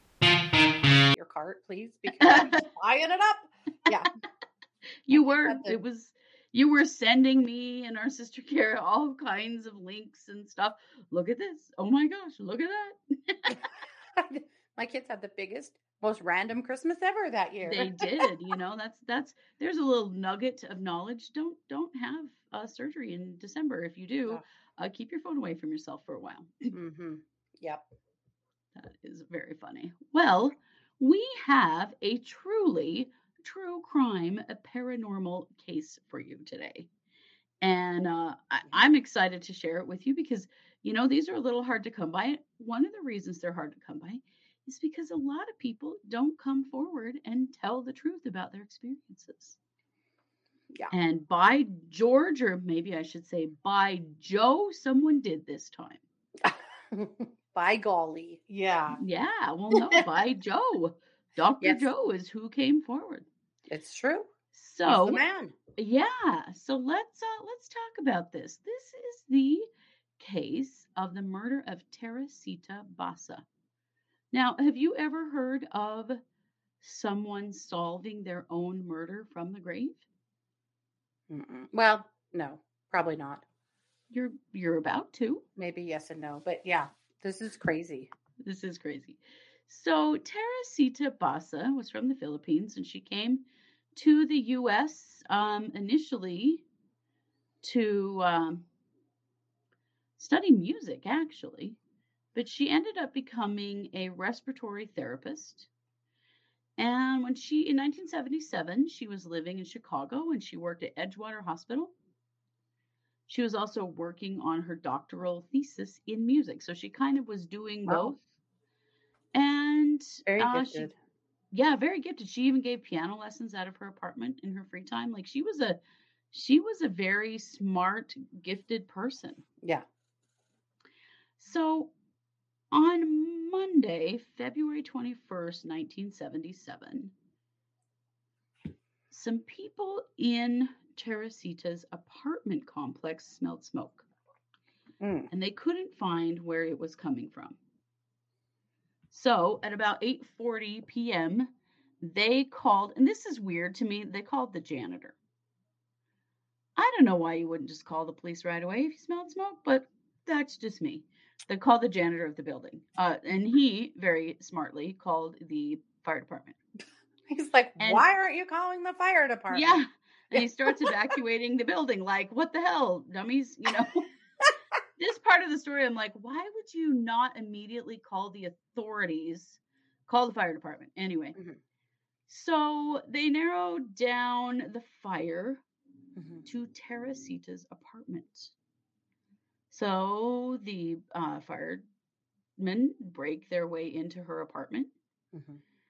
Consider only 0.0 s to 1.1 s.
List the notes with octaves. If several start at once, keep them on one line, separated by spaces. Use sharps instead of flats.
F3
D#3
C#3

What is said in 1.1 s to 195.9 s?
your cart, please, because I'm just buying it up. Yeah. You were the- it was you were sending me and our sister Kara all kinds of links and stuff. Look at this. Oh my gosh, look at that. My kids had the biggest, most random Christmas ever that year. They did, you know, that's that's there's a little nugget of knowledge. Don't don't have uh, surgery in December. If you do, uh, keep your phone away from yourself for a while. Mm-hmm. Yep. That is very funny. Well, we have a truly true crime, a paranormal case for you today. And uh, I, I'm excited to share it with you because, you know, these are a little hard to come by. One of the reasons they're hard to come by is because a lot of people don't come forward and tell the truth about their experiences. Yeah. And by George, or maybe I should say by Joe, someone did this time. By golly. Yeah. Yeah, well, no, by Joe. Dr. Yes. Joe is who came forward. It's true. He's So, the man. yeah, so let's uh let's talk about this. This is the case of the murder of Teresita Basa. Now, have you ever heard of someone solving their own murder from the grave? Mm-mm. Well, no, probably not. You're you're about to. Maybe yes and no, but yeah, this is crazy. This is crazy. So Teresita Basa was from the Philippines, and she came to the U.S. Um, initially to um, study music, actually, but she ended up becoming a respiratory therapist. And when she, in 1977, she was living in Chicago and she worked at Edgewater Hospital. She was also working on her doctoral thesis in music. So she kind of was doing Wow. both. And Very uh, she- gifted. yeah, very gifted. She even gave piano lessons out of her apartment in her free time. Like she was a she was a very smart, gifted person. Yeah. So on Monday, February 21st, 1977, some people in Teresita's apartment complex smelled smoke. Mm. and they couldn't find where it was coming from. So at about 8:40 p.m., they called, and this is weird to me, they called the janitor. I don't know why you wouldn't just call the police right away if you smelled smoke, but that's just me. They called the janitor of the building. Uh, and he very smartly called the fire department. He's like, And- why aren't you calling the fire department? Yeah. And he starts evacuating the building. Like, what the hell, dummies? You know? this part of the story, I'm like, why would you not immediately call the authorities, call the fire department? Anyway, Mhm. so they narrowed down the fire Mhm. to Teresita's apartment. So the uh, firemen break their way into her apartment Mhm.